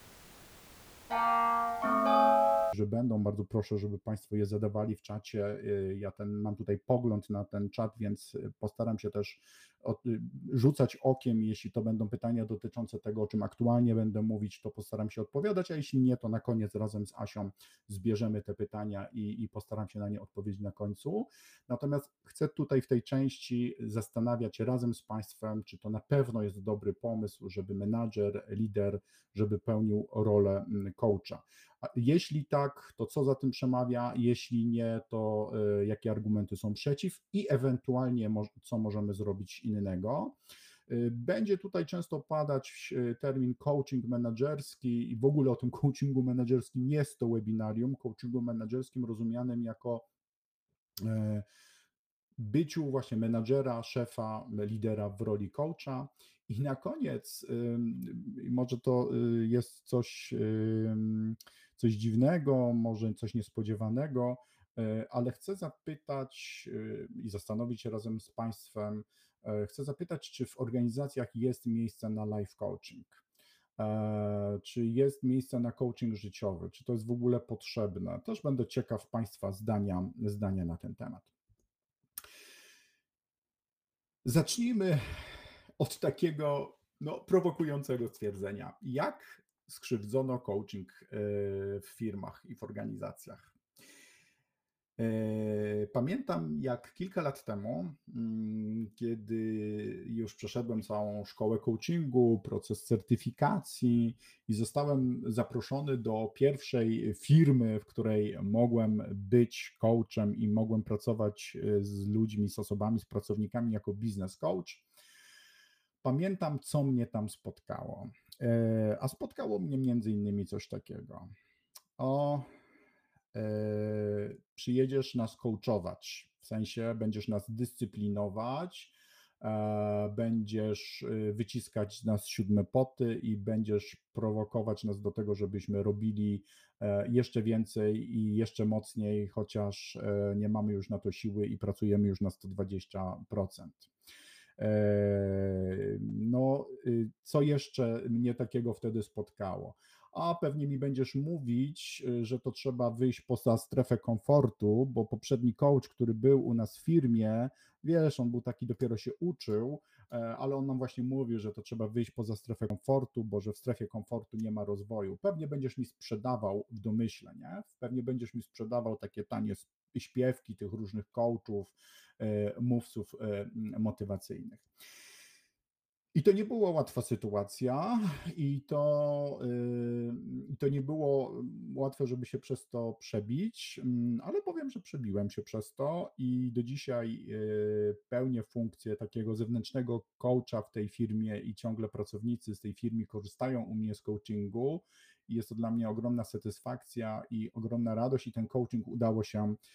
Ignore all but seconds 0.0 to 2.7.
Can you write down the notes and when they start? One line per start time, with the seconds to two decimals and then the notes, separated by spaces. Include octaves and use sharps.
1.11 A#3 F5 G5 A5
1.82 A3 C4 E5 C#6
2.06 C#5 G#5 D#6